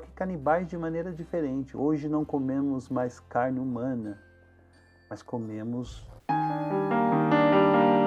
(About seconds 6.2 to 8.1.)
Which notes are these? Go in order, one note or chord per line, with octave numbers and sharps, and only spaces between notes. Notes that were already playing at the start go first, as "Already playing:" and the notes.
D#3 G#5
D4
G3
A#3
D#3
D4
G3
A#3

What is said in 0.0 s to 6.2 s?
que canibais de maneira diferente. Hoje não comemos mais carne humana, mas comemos